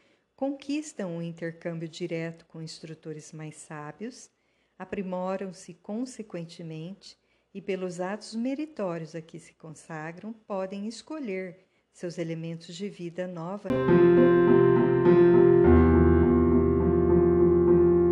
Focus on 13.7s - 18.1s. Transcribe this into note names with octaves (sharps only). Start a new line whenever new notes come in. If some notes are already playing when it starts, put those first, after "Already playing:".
Already playing: C3 C4
F3
C4
C3
C3
F3
C3
E2
F3
E2
C3
F3
F3
F3
F3